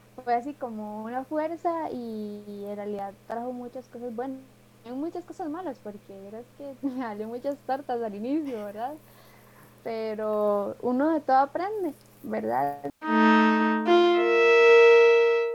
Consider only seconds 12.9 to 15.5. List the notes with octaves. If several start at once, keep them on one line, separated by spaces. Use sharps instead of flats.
A3 D#4
F4
A#4 E5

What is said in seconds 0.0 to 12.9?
fue así como una fuerza y en realidad trajo muchas cosas buenas. Y muchas cosas malas, porque verás que me salió muchas tortas al inicio, ¿verdad? Pero uno de todo aprende, ¿verdad?